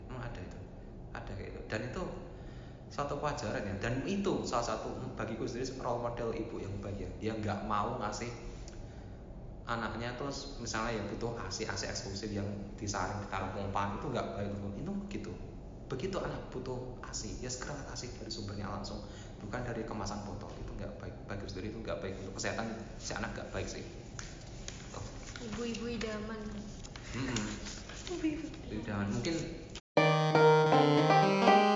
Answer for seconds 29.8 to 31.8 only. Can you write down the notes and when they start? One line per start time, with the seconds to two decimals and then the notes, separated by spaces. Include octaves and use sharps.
29.97 D#3 D5
30.34 D#3 A#4
30.66 D#3
30.72 D3 C4
30.97 D#3
31.10 G4
31.22 G3
31.42 A#3
31.47 G#3 G4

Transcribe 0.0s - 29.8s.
Memang ada itu. Ada kayak itu. Dan itu satu pelajaran ya. Dan itu salah satu bagiku sendiri role model ibu yang baik ya dia nggak mau ngasih anaknya terus misalnya ya butuh asi asi eksklusif yang disaring ditaruh pompa itu nggak baik. Itu begitu begitu anak butuh asi ya segera kasih dari sumbernya langsung bukan dari kemasan botol itu nggak baik. Bagi sendiri itu nggak baik. Untuk kesehatan si anak nggak baik sih. Ibu-ibu idaman. Mm-mm. ibu-ibu Dan mungkin